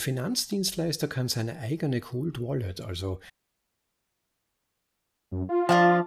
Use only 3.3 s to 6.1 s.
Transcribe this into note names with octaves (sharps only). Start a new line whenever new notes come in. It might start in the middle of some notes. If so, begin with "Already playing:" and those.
F#2
F4
F3 D4 F5 A5